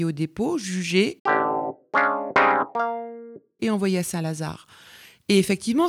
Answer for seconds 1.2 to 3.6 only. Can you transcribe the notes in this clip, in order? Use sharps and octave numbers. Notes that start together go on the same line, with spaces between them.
A1 D3 G4
G#3 C#4 D4 F5
C#3 G3 G#3 C4 C#4 D#4
A#3 F5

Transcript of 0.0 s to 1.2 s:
au dépôt, jugée